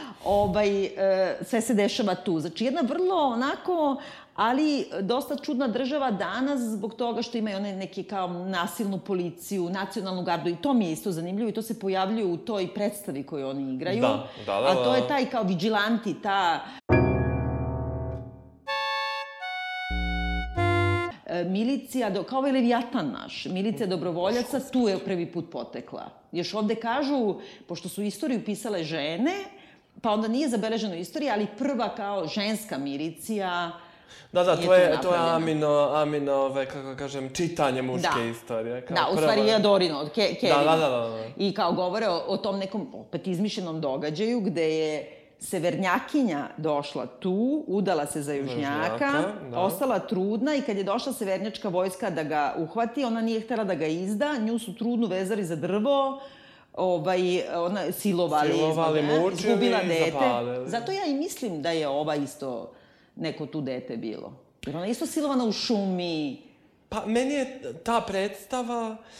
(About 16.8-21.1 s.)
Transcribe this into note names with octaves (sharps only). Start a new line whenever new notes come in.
D#1 C3 F#4 D#5 G#6 D7
C#5 A5
F#5
A#1
G2 F4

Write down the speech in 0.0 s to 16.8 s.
ovaj, e, sve se dešava tu. Znači jedna vrlo onako, ali dosta čudna država danas zbog toga što imaju one neke kao nasilnu policiju, nacionalnu gardu i to mi je isto zanimljivo i to se pojavljuje u toj predstavi koju oni igraju. Da, da, da, A to da. je taj kao vigilanti, ta